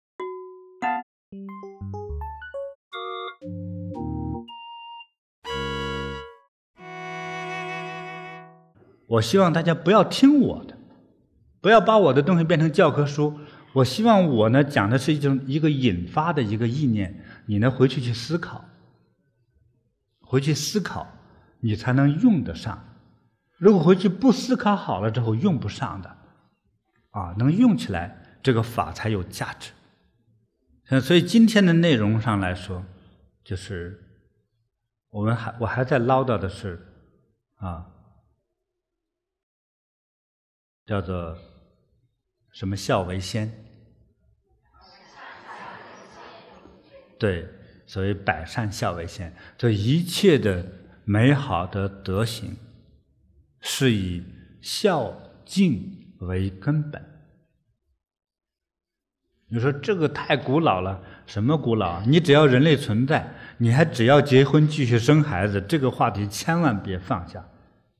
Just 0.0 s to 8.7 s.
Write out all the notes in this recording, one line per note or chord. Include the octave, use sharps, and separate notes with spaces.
F#4
B3 F5 F#5 A5
G3
C6
G4
G2
G#4
D2
A5
F#6
C#5
F#4 A#4 F5 D6 D#6
G2 F3
D#2 A#2 D#3 C4 D#4
A#5
C#2 A#4 C#5 B5
E3 F#4